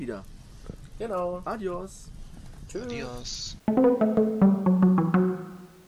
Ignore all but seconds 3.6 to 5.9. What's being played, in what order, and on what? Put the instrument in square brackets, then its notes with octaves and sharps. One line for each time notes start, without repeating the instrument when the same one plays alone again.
[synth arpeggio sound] A3
C4
B3
A3
A3
G3
F#3
F#3
E3
F#3